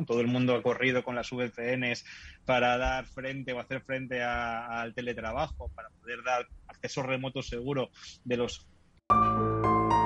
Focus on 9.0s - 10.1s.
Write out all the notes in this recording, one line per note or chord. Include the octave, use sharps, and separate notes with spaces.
A1 D6
A2 A3
A1 C6
A2 A#5